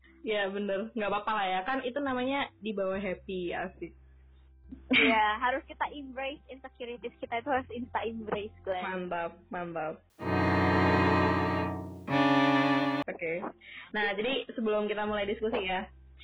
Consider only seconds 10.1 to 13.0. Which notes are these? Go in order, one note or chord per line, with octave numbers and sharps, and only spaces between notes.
F#2 B2 D3 E3 D#4
C#3 D4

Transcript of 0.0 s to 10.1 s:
Iya bener, nggak apa-apa lah ya kan itu namanya di bawah happy asik. Iya, harus kita embrace insecurities kita itu harus insta embrace Glenn. Mantap, mantap.